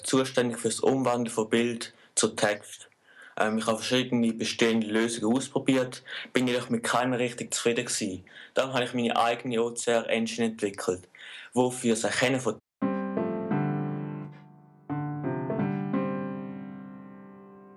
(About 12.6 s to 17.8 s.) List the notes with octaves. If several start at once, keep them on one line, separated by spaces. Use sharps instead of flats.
G3 C4
F3 A3
D3 G3
D3
C3 F3
A3
D3 G3
G3 C4